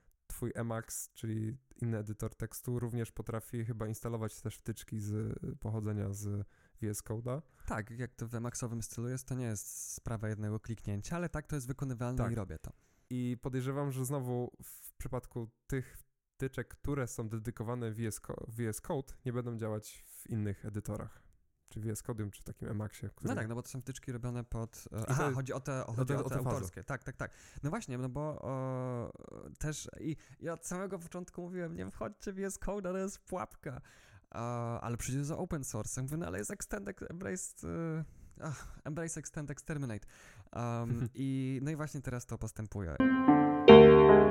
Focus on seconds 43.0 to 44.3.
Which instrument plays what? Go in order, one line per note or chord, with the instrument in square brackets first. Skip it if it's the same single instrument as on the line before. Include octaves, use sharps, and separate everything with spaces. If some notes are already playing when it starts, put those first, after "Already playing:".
Already playing: [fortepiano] C4
D3
[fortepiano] D2 [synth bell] G4 A#4
[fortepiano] G#3